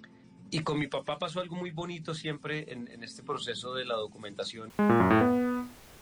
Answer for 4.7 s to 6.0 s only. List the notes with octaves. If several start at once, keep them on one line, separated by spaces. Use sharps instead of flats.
G#3
A#2
F#2
A2
B3